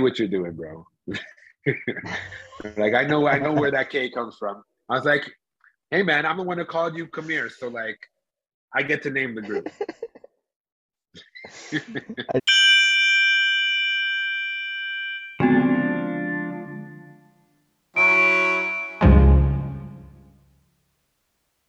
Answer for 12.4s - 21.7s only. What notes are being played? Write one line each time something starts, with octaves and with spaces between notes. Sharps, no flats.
G6 D7 F#7 G7
D3 F3 G#3 B3 C4 D4 F#4
F#3 C#4 E4 D7
C#2 G2 F3 G#3